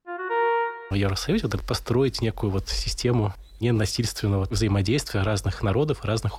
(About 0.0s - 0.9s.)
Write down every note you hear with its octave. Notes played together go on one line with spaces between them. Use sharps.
F4
F#4
A#4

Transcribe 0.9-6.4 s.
в Евросоюзе вот, построить некую вот систему ненасильственного взаимодействия разных народов, разных